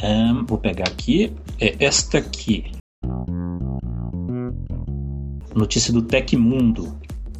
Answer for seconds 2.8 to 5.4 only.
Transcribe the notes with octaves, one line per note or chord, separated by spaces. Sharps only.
B1
F2
C2
A#1
F2
B2
F1
E1
C#2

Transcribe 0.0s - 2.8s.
Ahn, vou pegar aqui, é esta aqui,